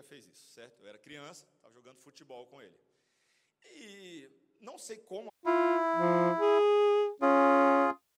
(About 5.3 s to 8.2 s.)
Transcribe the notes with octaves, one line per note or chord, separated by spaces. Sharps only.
E4 F4
F3
G#4
C#4 F4 G#4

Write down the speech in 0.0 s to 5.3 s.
fez isso, certo? Eu era criança, estava jogando futebol com ele. E não sei como